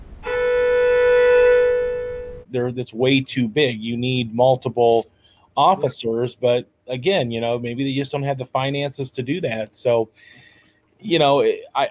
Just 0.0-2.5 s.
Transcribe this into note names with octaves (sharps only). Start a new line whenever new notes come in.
A4 B4